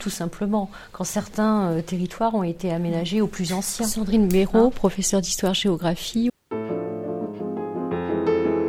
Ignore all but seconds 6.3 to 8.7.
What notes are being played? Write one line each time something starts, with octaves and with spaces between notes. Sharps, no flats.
A2 A4
F3 A3 D4
A2
F3 A3 D4
G#2
F3 G#3 C4
G#2 G#4
F3 G#3 C4
F2
E3 G#3
F2 A4
E3 G#3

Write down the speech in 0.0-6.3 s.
tout simplement quand certains euh, territoires ont été aménagés aux plus anciens. Sandrine Béraud, professeure d'histoire-géographie